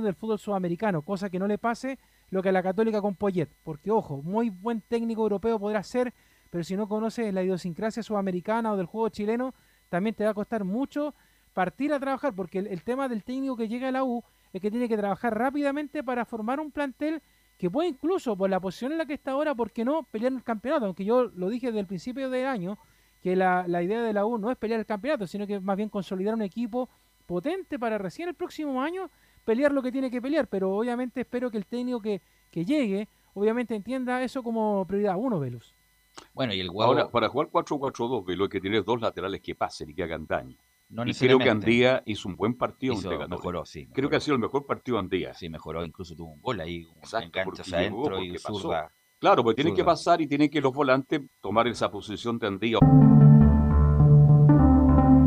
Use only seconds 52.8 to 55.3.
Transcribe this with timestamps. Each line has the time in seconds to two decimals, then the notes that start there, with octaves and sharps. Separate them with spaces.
52.81 D3 C4
53.01 A3
53.11 D3
53.21 A3
53.41 D2 A3
53.70 D2
54.00 D3
54.29 D3
54.49 D4
54.59 D2 C4
54.89 D2
54.98 C4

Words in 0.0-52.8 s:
del fútbol sudamericano, cosa que no le pase lo que a la Católica con Poyet, porque ojo, muy buen técnico europeo podrá ser, pero si no conoces la idiosincrasia sudamericana o del juego chileno, también te va a costar mucho partir a trabajar, porque el, el tema del técnico que llega a la U es que tiene que trabajar rápidamente para formar un plantel que puede incluso, por la posición en la que está ahora, ¿por qué no pelear el campeonato? Aunque yo lo dije desde el principio del año, que la, la idea de la U no es pelear el campeonato, sino que más bien consolidar un equipo potente para recién el próximo año pelear lo que tiene que pelear, pero obviamente espero que el técnico que, que llegue, obviamente entienda eso como prioridad uno, Velus. Bueno, y el Guau Ahora, para jugar 4-4-2, Velo, hay que tener dos laterales que pasen y que hagan daño. No y creo que. Andía hizo un buen partido. Hizo- mejoró, sí, Creo que ha sido el mejor partido Andía. Sí, mejoró, incluso tuvo un gol ahí, un Exacto, porque llegó, adentro y zurda. Claro, porque tienen que pasar y tienen que los volantes tomar esa posición de Andía